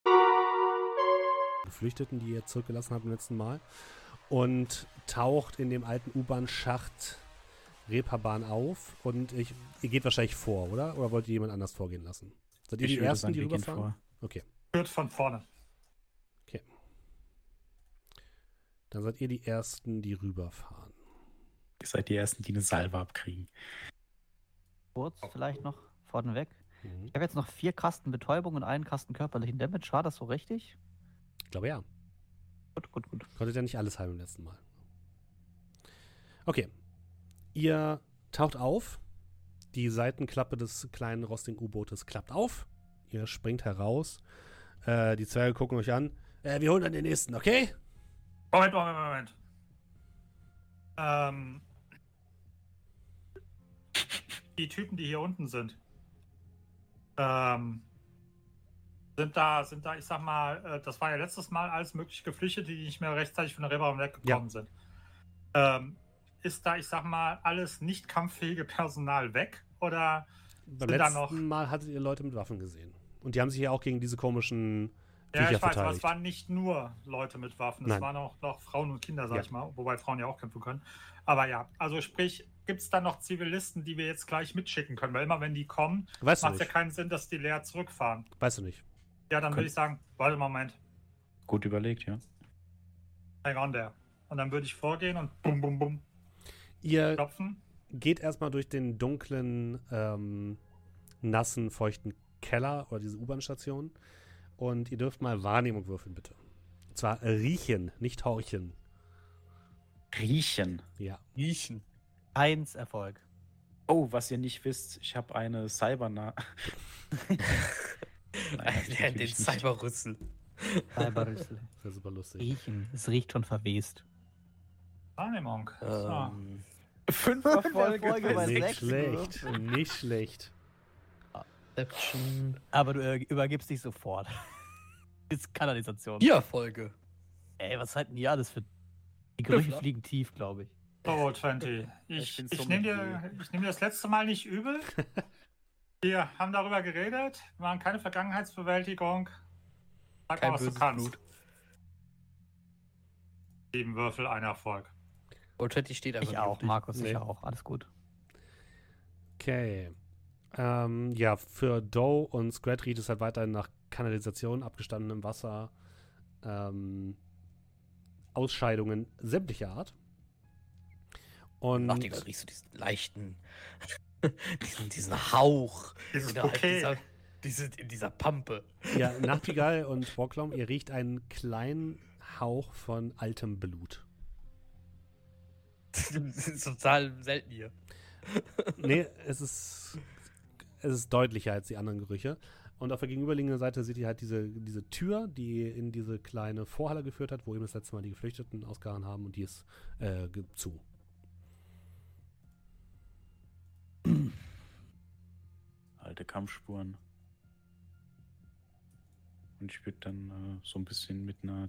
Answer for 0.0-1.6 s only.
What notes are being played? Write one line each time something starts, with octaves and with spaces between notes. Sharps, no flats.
F#4 A#4 A#5 B5 D6
C#5 C6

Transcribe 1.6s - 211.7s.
Geflüchteten, die ihr zurückgelassen habt im letzten Mal. Und taucht in dem alten U-Bahn-Schacht Reeperbahn auf. Und ich, ihr geht wahrscheinlich vor, oder? Oder wollt ihr jemand anders vorgehen lassen? Seid ihr Ich die Ersten, sagen, die rüberfahren? vor. Okay. Führt von vorne. Dann seid ihr die Ersten, die rüberfahren. Ihr seid die Ersten, die eine Salve abkriegen. Kurz vielleicht noch vorneweg. Mhm. Ich habe jetzt noch vier Kasten Betäubung und einen Kasten körperlichen Damage. War das so richtig? Ich glaube ja. Gut, gut, gut. Konntet ja nicht alles heim im letzten Mal. Okay. Ihr taucht auf. Die Seitenklappe des kleinen Rosting-U-Bootes klappt auf. Ihr springt heraus. Äh, die Zwerge gucken euch an. Äh, wir holen dann den nächsten, okay? Moment, Moment, Moment. Ähm, die Typen, die hier unten sind, ähm, sind da, sind da, ich sag mal, äh, das war ja letztes Mal alles mögliche Geflüchtete, die nicht mehr rechtzeitig von der Reeperbahn weggekommen Ja. sind. Ähm, ist da, ich sag mal, alles nicht kampffähige Personal weg? Oder Beim letzten noch- Mal hattet ihr Leute mit Waffen gesehen. Und die haben sich ja auch gegen diese komischen Ja, ich weiß, aber es waren nicht nur Leute mit Waffen, es Nein. waren auch noch Frauen und Kinder, sag Ja. ich mal, wobei Frauen ja auch kämpfen können. Aber ja, also sprich, gibt es da noch Zivilisten, die wir jetzt gleich mitschicken können? Weil immer wenn die kommen, macht es ja keinen Sinn, dass die leer zurückfahren. Weißt du nicht. Ja, dann würde ich sagen, warte mal, Moment, Gut überlegt, ja. hang on there. Und dann würde ich vorgehen und bum, bum, bum, Ihr klopfen. geht erstmal durch den dunklen, ähm, nassen, feuchten Keller oder diese U-Bahn-Station. Und ihr dürft mal Wahrnehmung würfeln, bitte. zwar riechen, nicht horchen. Riechen. Ja. Riechen. Eins Erfolg. Oh, was ihr nicht wisst, ich habe eine Cyberna. Nein, Den. Cyberrüssel. Cyberrüssel. Das wäre super lustig. Riechen. Es riecht schon verwest. Wahrnehmung. So. Ähm, Fünf Erfolge bei Nicht sechs schlecht. Nicht schlecht. Aber du äh, übergibst dich sofort. Ist Kanalisation. Vier Folge. Ey, was halten die alles für. Die Gerüche fliegen tief, glaube ich. So, 20. Ich Ich, ich, so nehme dir, ich nehm dir das letzte Mal nicht übel. Wir haben darüber geredet, waren keine Vergangenheitsbewältigung. Sag Kein mal, was du kannst. Blut. Sieben Würfel, ein Erfolg. Und Chatty steht einfach Ich auch, dich. Markus, Nee. ich auch. Alles gut. Okay. Ähm, ja, für Doe und Scrat riecht es halt weiterhin nach Kanalisation, abgestandenem Wasser, ähm, Ausscheidungen sämtlicher Art. Und Nachtigall riechst du diesen leichten, diesen, diesen Hauch Dieses innerhalb dieser, diese, in dieser Pampe. ja, Nachtigall und Borglom, ihr riecht einen kleinen Hauch von altem Blut. Das ist total selten hier. Nee, es ist, es ist deutlicher als die anderen Gerüche. Und auf der gegenüberliegenden Seite seht ihr halt diese, diese Tür, die in diese kleine Vorhalle geführt hat, wo eben das letzte Mal die Geflüchteten ausgeharren haben und die ist äh, zu. Alte Kampfspuren. Und ich würde dann äh, so ein bisschen mit einer